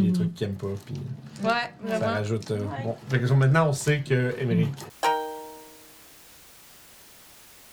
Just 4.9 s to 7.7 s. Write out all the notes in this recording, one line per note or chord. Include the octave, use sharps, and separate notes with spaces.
D#4 A#4 G5